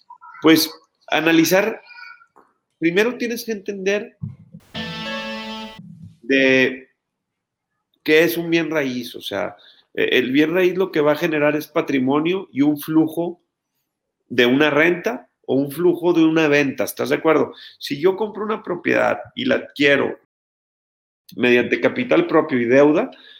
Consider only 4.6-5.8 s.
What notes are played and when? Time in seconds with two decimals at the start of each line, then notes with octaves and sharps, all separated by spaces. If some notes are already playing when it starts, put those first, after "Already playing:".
4.75 F2 E3 A3
5.06 C#5 D5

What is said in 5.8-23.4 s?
de qué es un bien raíz, o sea, e, el bien raíz lo que va a generar es patrimonio y un flujo de una renta o un flujo de una venta, ¿estás de acuerdo? Si yo compro una propiedad y la adquiero mediante capital propio y deuda,